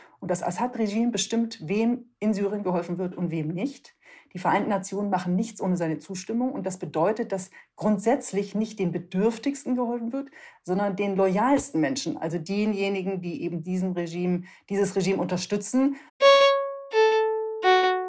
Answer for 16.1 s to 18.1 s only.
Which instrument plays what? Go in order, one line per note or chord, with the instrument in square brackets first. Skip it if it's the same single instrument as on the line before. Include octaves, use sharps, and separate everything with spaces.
[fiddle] C#5
A4
F#4